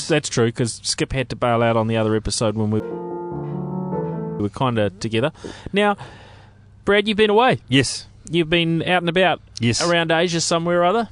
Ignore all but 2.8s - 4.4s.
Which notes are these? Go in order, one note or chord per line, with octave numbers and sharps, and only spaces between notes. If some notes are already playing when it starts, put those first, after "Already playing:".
Already playing: F3 A3 A#4 C5
F3
F3
D2
F#3
F#3
E2 A4 B4
A3